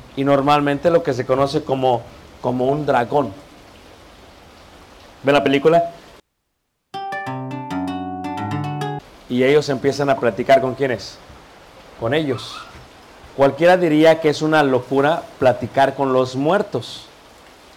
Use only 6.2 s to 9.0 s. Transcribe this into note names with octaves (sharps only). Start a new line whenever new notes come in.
G4
D5
C3
D4
F#2
F#4
D4
G#2
D3
F#4
G#4